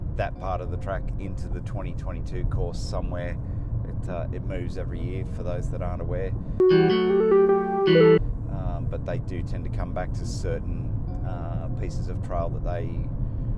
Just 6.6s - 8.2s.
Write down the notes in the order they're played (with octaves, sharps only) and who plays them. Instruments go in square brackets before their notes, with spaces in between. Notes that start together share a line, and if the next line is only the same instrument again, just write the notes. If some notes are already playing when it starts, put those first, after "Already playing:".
Already playing: [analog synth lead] F#4
[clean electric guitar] E3 G3
F#3 A3
[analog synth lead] G4
A4
G4
G4
[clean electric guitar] E3 G3 [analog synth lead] F#4
[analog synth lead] B4
A4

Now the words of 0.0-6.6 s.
that part of the track into the 2022 course somewhere. It, uh, it moves every year for those that aren't aware,